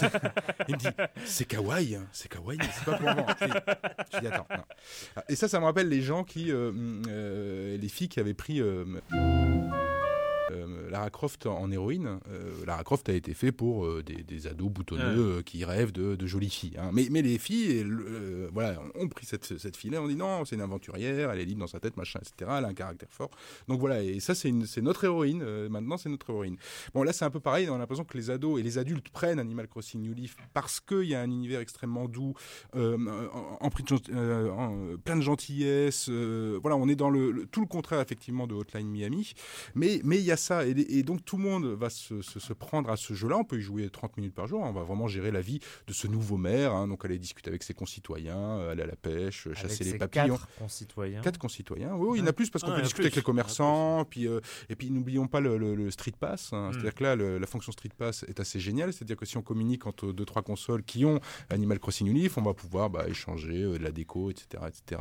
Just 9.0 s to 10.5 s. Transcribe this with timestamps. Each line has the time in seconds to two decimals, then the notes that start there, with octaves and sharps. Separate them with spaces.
9.12 E2 C3 E3 F5
9.72 C#5
10.02 D5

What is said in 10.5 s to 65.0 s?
Lara Croft en héroïne. Lara Croft a été fait pour des, des, ados boutonneux qui rêvent de, de, jolies filles. Hein. Mais, mais les filles, voilà, ont pris cette, cette fille-là, dit non, c'est une aventurière, elle est libre dans sa tête, machin, etc. Elle a un caractère fort. Donc voilà, et ça, c'est notre héroïne. maintenant, c'est notre héroïne. Bon, là, c'est un peu pareil. On a l'impression que les ados et les adultes prennent Animal Crossing New Leaf parce qu'il y a un univers extrêmement doux, euh, en, euh, plein de gentillesse. Euh, voilà, on est dans le, tout le contraire effectivement de Hotline Miami. Mais mais il y a ça et, donc tout le monde va se, prendre à ce jeu-là. On peut y jouer 30 minutes par jour. On va vraiment gérer la vie de ce nouveau maire. Hein, donc aller discuter avec ses concitoyens, la pêche, chasser les papillons. Quatre concitoyens. Quatre concitoyens. Oui, il y en a plus parce qu'on peut discuter avec les commerçants. Puis et puis n'oublions pas le, Street Pass. Hein. Hmm. C'est-à-dire que là, la fonction Street Pass est assez géniale. C'est-à-dire que si on communique entre deux trois consoles qui ont Animal Crossing Unif, on va pouvoir bah, échanger euh, de la déco, etc., etc.